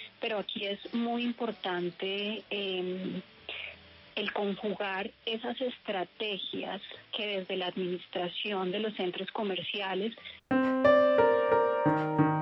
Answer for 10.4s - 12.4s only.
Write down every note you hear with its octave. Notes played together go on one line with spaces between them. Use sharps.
C4
D5
A#4
A#4
D#3
D#3